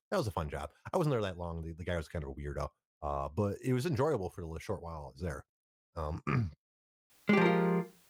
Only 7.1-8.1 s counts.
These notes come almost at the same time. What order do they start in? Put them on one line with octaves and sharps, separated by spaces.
G#3 G4 F3 A#4 F4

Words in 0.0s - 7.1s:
That was a fun job. I wasn't there that long. The, the guy was kind of a weirdo, uh, but it was enjoyable for the short while I was there. Um,